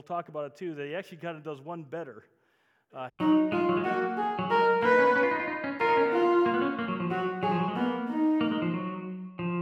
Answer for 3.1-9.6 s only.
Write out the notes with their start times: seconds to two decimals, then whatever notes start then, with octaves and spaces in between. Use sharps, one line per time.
3.20 F#3 D#4
3.52 G#3 F4
3.69 F#3
3.77 G#3
3.84 A#3 F#4
4.17 G#4
4.39 F#3
4.50 G#3 A#4
4.82 A#3 B4
4.90 D#4
4.99 C#4
5.07 B3
5.16 C#4
5.23 F4
5.31 D#4
5.40 F4
5.48 D#4
5.64 C#4
5.80 F4 A#4
5.89 D#4
5.97 C#4
6.05 B3
6.13 F4
6.46 A#3
6.54 B3
6.61 C#4
6.79 A#3
6.88 F#3
7.00 F3
7.10 F#3 F#4
7.43 F#3 G#4
7.52 F3
7.59 F#3
7.68 G#3
7.75 A#3 B3
8.09 D#4
8.41 A#3
8.51 G#3
8.62 F3
8.74 F#3
9.39 F3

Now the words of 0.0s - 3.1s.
talk about it too, that he actually kind of does one better. Uh,